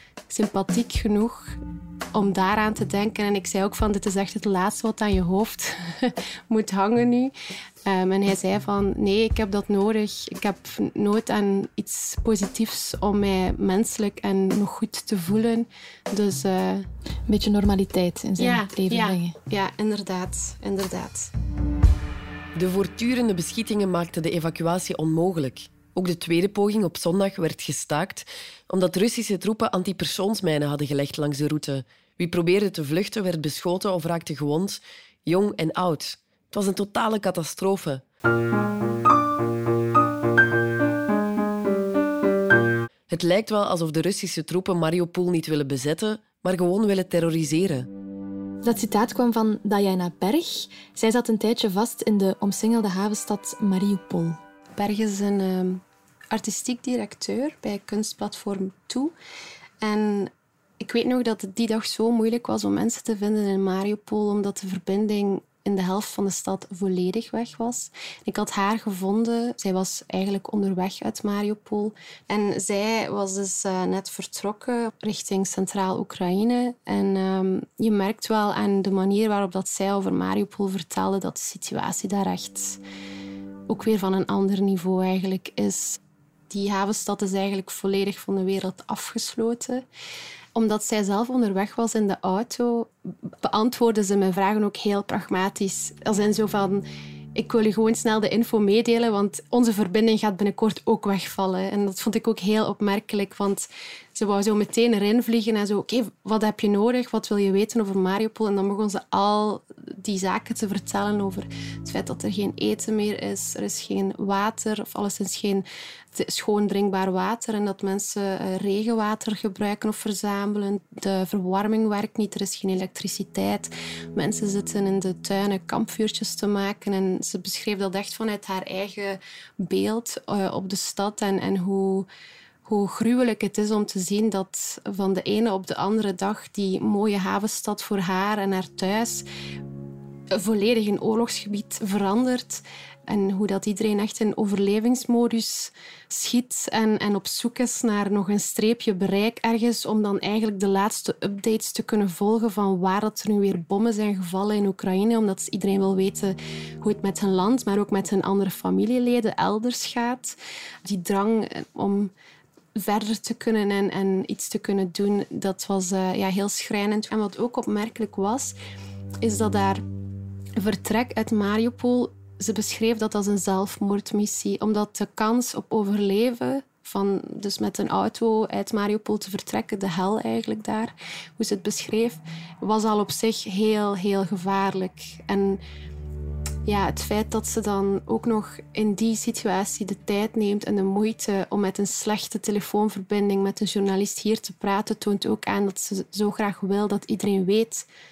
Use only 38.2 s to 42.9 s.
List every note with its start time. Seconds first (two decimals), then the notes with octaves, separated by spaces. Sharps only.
38.24 A#2 F6
38.52 G#3
38.81 A#2
39.05 D#6
39.10 D4 D6
39.39 A#2
39.66 A#2
39.94 D4 D#6
40.23 A#2
40.38 G6
40.51 A#2
40.79 D4
41.08 G#3
41.37 G#3
41.65 G3
41.94 D4
42.23 G3
42.50 A#2 G6